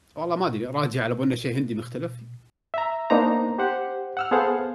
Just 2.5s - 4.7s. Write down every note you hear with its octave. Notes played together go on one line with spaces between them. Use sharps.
E5 A#5
A#3 B3 D4 D#4 C5 A#5
G4 C5 F#5
F#5 E6 F6
B3 G#4 A4 C5 F5 F#5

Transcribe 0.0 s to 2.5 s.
والله ما أدري راجع على بالنا شيء هندي مختلف.